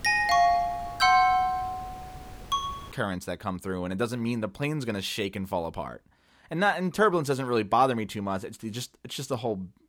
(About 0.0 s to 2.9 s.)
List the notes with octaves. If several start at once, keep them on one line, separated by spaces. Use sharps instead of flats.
G#5 A#6
F5 C#6
F#5 C6 E6 G6
C#6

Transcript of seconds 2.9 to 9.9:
currents that come through, and it doesn't mean the plane's going to shake and fall apart. And not, and turbulence doesn't really bother me too much. It's just, it's just the whole